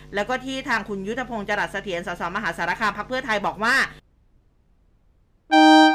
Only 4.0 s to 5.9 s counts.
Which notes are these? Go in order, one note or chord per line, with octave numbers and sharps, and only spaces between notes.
D#4 G5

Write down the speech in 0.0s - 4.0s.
แล้วก็ที่ทางคุณยุทธพงศ์จรัสเสถียรสสมหาสารคามพรรคเพื่อไทยบอกว่า